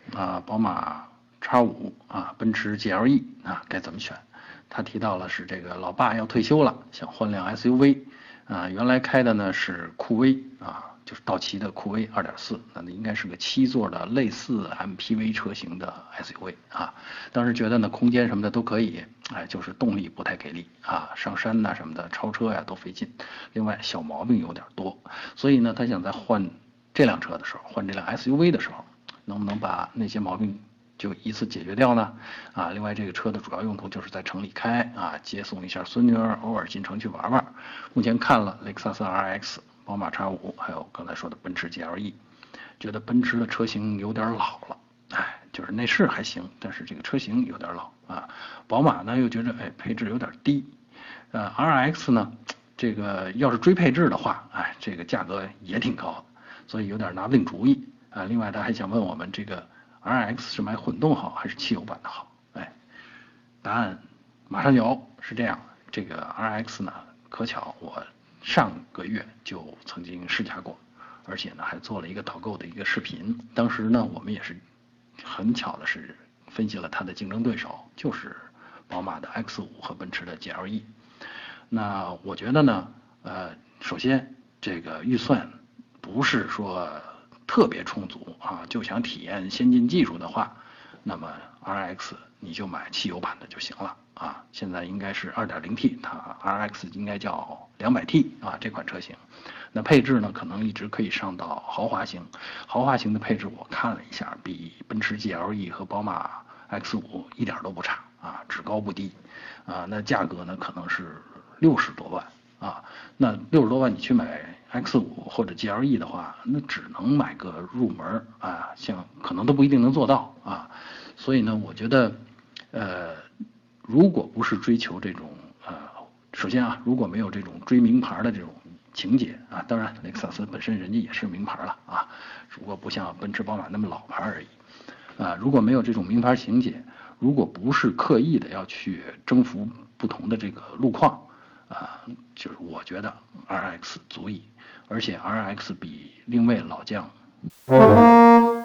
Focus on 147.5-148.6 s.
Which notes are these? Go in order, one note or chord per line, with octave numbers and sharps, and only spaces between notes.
C3
A3
G#2
A#3